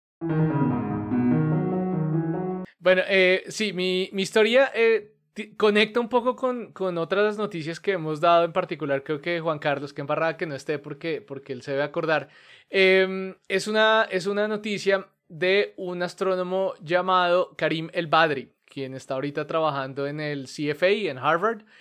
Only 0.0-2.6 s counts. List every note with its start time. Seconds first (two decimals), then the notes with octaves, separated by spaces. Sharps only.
0.21 E3
0.29 D#3
0.39 D#3
0.50 C#3
0.60 B2
0.70 G#2
0.91 G#2
1.11 B2
1.31 D#3
1.52 F#3
1.72 F#3
1.93 D#3
2.13 E3
2.34 F#3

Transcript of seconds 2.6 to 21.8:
Bueno, eh, sí, mi, mi historia eh, conecta un poco con, con otras noticias que hemos dado, en particular creo que Juan Carlos, que embarrada que no esté porque, porque él se debe acordar. Eh, es, una, es una noticia de un astrónomo llamado Karim El Badri, quien está ahorita trabajando en el CFA en Harvard.